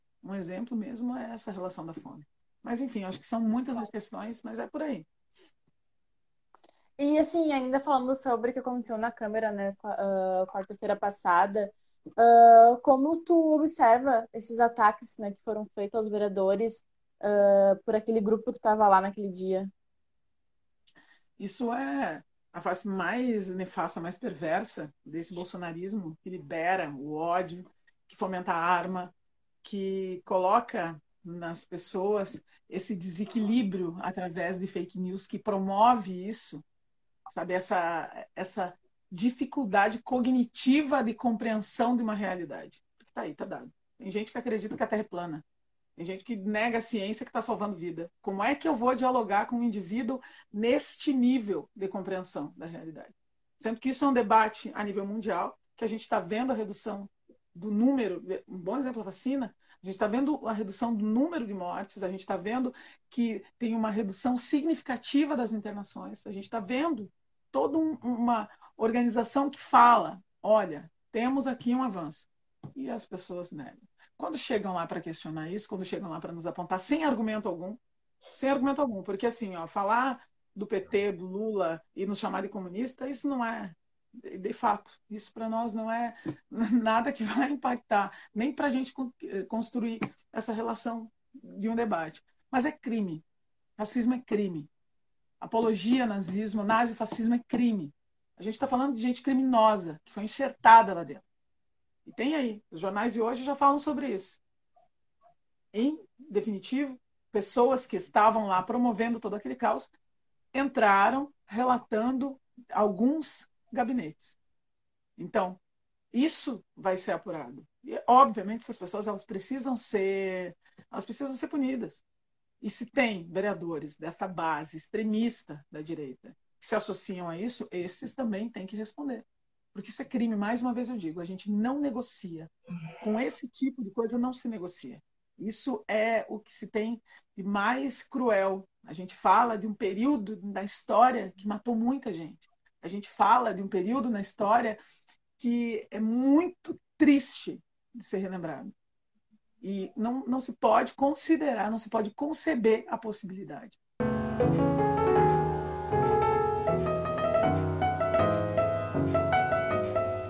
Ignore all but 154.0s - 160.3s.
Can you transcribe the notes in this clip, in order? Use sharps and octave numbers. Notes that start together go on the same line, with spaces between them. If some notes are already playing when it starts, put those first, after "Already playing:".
Already playing: C#2 B2 F#3 A3 B3
E2 C#3 E3 B3
C#4
G#4
A4
F#4
D#2 D#3 F#3 G#4
C#2 B2 F#3 G#4
A4
G#4
A4
G#4
E2 B2 F#3 E5
D#5
D#5
D#5
E5
E5
F#2 D#3 F#3 F#5
F#5
E5
E5
G#2 E3 D#5
E5
F#2 C#3 E3
E5
F#5
E5
G#2 F#3 D#5
E5